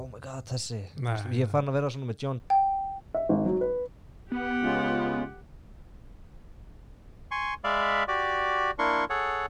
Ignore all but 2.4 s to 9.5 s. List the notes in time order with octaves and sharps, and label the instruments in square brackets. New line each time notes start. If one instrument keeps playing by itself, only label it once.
[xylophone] G5
[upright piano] E5
G#1
F#3
B4
[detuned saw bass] B3 [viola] G4 F#5
[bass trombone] C#2 [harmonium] G#3 C#4 F4
[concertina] G#5 C6 C#6
G#3 D5 E5 F5 B5
F#4 G4 D5
A#3 D4 E4 A#4 C6 C#6
G#4 A4 C#5 F#5